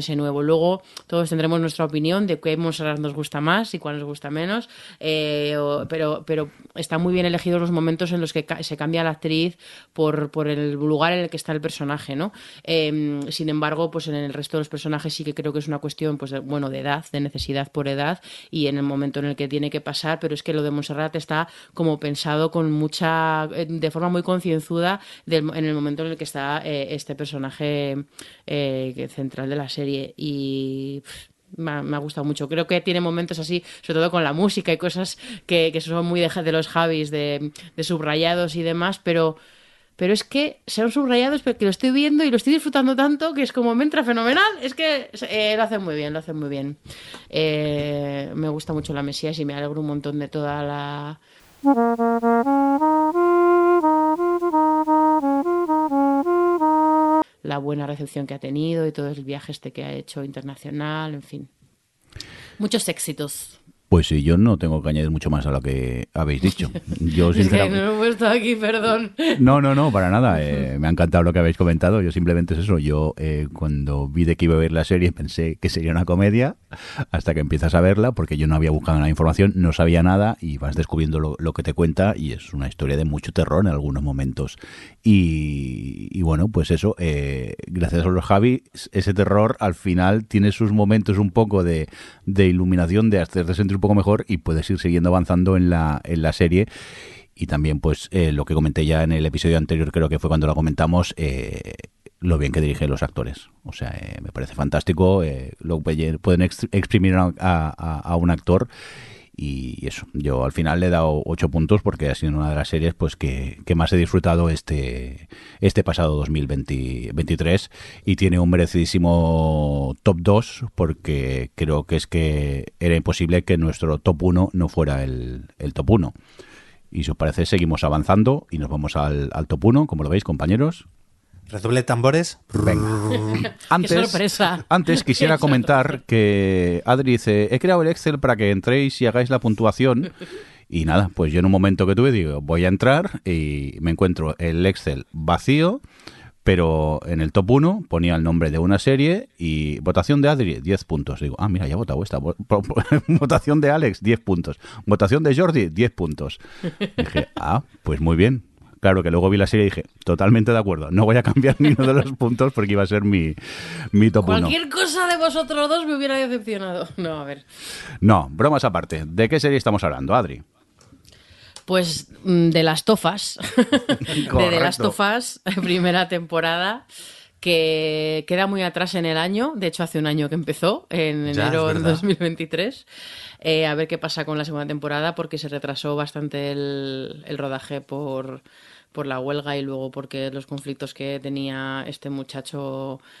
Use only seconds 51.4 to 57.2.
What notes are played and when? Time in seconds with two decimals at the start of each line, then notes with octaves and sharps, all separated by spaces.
51.64 C#4
51.75 A#3
51.98 A#3
52.22 A#3
52.44 C#4
52.80 D#4
53.13 F4
53.82 D#4
54.17 F4
54.41 F4
54.52 D#4
54.86 D#4
55.21 C#4
55.44 F4
55.67 D#4
55.89 C#4
56.24 F4
56.59 D#4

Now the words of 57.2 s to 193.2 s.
la buena recepción que ha tenido y todo el viaje este que ha hecho internacional, en fin. Muchos éxitos. Pues sí, yo no tengo que añadir mucho más a lo que habéis dicho. Yo es que no he puesto aquí, perdón. No, no, no, para nada. Eh, me ha encantado lo que habéis comentado. Yo simplemente es eso. Yo eh, cuando vi de que iba a ver la serie pensé que sería una comedia hasta que empiezas a verla porque yo no había buscado la información, no sabía nada y vas descubriendo lo, lo, que te cuenta y es una historia de mucho terror en algunos momentos. Y, y bueno, pues eso, eh, gracias a los Javi, ese terror al final tiene sus momentos un poco de, de iluminación, de hacerte sentir un poco mejor y puedes ir siguiendo avanzando en la, en la serie. Y también pues eh, lo que comenté ya en el episodio anterior creo que fue cuando lo comentamos eh, lo bien que dirigen los actores. O sea eh, me parece fantástico eh, lo pueden exprimir a, a, un actor y eso. Yo al final le he dado ocho puntos porque ha sido una de las series pues que, que más he disfrutado este este pasado 2023 y tiene un merecidísimo top 2 porque creo que es que era imposible que nuestro top 1 no fuera el, el top 1 y si os parece seguimos avanzando y nos vamos al, al top 1 como lo veis compañeros Redoble tambores. Venga. Antes, sorpresa! antes quisiera ¡Qué comentar que Adri dice, he creado el Excel para que entréis y hagáis la puntuación. Y nada, pues yo en un momento que tuve digo, voy a entrar y me encuentro el Excel vacío, pero en el top 1 ponía el nombre de una serie y votación de Adri, 10 puntos. Digo, ah, mira, ya he votado esta. Votación de Alex, 10 puntos. Votación de Jordi, 10 puntos. Dije, ah, pues muy bien. Claro que luego vi la serie y dije, totalmente de acuerdo, no voy a cambiar ni uno de los puntos porque iba a ser mi, mi top 1. Cualquier cosa de vosotros dos me hubiera decepcionado. No, a ver. No, bromas aparte. ¿De qué serie estamos hablando, Adri? Pues mm, de las tofas. de Correcto. of Us, primera temporada. Que queda muy atrás en el año, de hecho hace un año que empezó, en enero de verdad. 2023. Eh, a ver qué pasa con la segunda temporada, porque se retrasó bastante el, el rodaje por, por la huelga y luego porque los conflictos que tenía este muchacho,